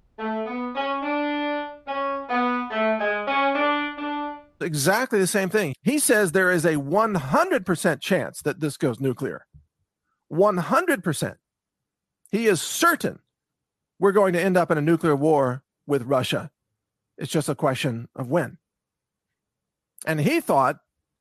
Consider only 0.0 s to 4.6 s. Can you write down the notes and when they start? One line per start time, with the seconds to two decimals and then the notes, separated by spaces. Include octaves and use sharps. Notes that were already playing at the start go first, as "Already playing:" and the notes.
0.17 A3
0.45 B3
0.74 C#4
1.02 D4
1.86 C#4
2.29 B3
2.71 A3
2.99 G#3
3.26 C#4
3.54 D4
3.97 D4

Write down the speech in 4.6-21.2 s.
exactly the same thing. He says there is a 100% chance that this goes nuclear. 100%. He is certain we're going to end up in a nuclear war with Russia. It's just a question of when. And he thought